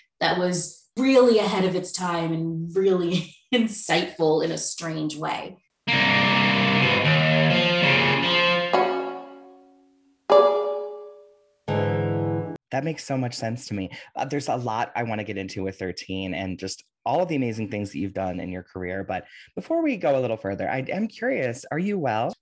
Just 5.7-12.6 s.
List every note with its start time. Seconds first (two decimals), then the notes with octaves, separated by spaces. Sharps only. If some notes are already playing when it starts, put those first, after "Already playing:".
5.88 C2 A#3
6.81 G#2 B2
7.04 D#2
7.50 F3
7.82 A#2 C#3
8.23 F3
8.73 C#4 F#4
10.30 G#4 D5
11.68 G#2 D3 E3